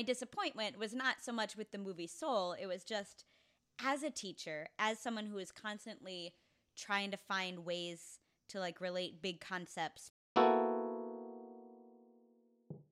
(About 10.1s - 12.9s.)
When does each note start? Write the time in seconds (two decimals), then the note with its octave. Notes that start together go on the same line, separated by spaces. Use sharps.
10.36 A#3 B3 E4 F#4 A4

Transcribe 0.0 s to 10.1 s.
disappointment was not so much with the movie Soul, it was just as a teacher, as someone who is constantly trying to find ways to like relate big concepts